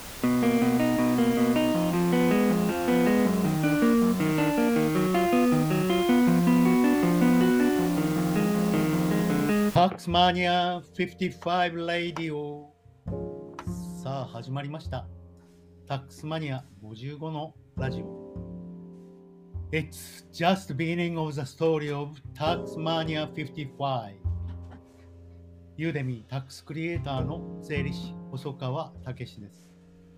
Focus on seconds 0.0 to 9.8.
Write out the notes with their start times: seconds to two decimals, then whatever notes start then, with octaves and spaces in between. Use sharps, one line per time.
0.24 B2
0.43 A#3
0.62 B2
0.80 D#4
0.99 B2
1.18 A#3
1.37 B2
1.56 D#4
1.74 F2
1.93 F3
2.13 B3
2.31 G#3
2.50 F2
2.69 F3
2.88 B3
3.07 G#3
3.25 F#2
3.45 D#3
3.63 D4
3.82 A#3
4.01 F#2
4.20 D#3
4.38 D4
4.58 A#3
4.76 D#3
4.95 F#3
5.14 F4
5.33 B3
5.52 D#3
5.71 F#3
5.90 F4
6.09 B3
6.27 F3
6.47 B3
6.65 F#4
6.84 D4
7.03 F3
7.21 B3
7.41 F#4
7.60 D4
7.79 F2
7.97 D#3
8.16 F2
8.36 G#3
8.55 F2
8.74 D#3
8.93 F2
9.11 G#3
9.30 D3
9.49 G#3